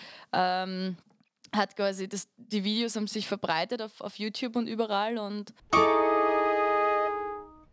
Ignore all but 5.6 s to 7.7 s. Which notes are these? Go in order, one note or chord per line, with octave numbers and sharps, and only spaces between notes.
D#4 E4 G#4 A4 D#5 C#6 D6